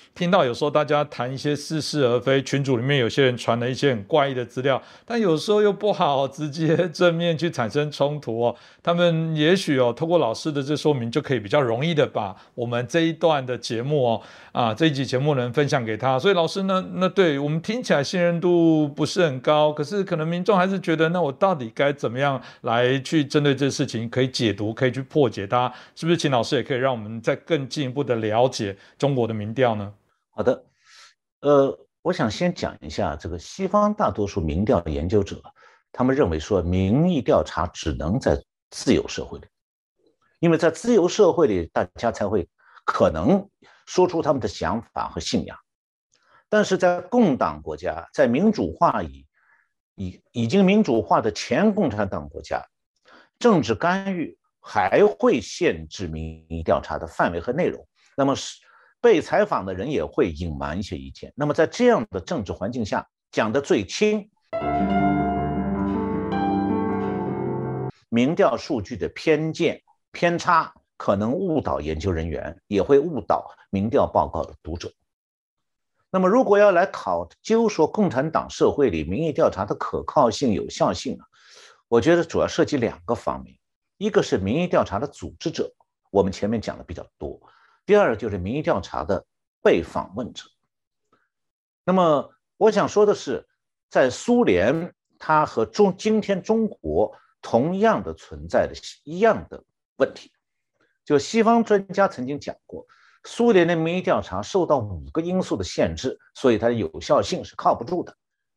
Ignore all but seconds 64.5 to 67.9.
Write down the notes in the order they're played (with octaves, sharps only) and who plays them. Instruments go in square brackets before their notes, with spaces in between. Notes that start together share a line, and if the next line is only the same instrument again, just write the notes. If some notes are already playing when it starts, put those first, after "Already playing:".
[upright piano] E5
D2 F5
G3
F5
D3
D2
D2
G3
G2
A3
E3
G2 G5
G2
A3
C2
F3
C3
A3
C2